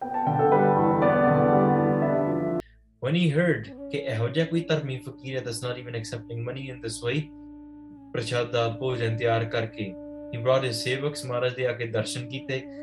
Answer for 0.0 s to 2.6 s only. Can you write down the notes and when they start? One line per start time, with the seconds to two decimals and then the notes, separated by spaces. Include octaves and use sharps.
0.01 B3 G5
0.14 A5
0.27 D3 G5
0.39 A4
0.52 G3 B4
0.77 E2
1.02 B3 D5
1.27 D3
1.52 G3
1.77 E2
2.02 D4 E5
2.27 F3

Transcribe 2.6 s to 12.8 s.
When he heard ਕਿ ਇਹੋ ਜਿਹਾ ਕੋਈ ਧਰਮੀ ਫਕੀਰ ਹੈ that's not even accepting money in this way ਪ੍ਰਸ਼ਾਦ ਦਾ ਭੋਜਨ ਤਿਆਰ ਕਰਕੇ he brought his sevaks ਮਹਾਰਾਜ ਦੇ ਆ ਕੇ ਦਰਸ਼ਨ ਕੀਤੇ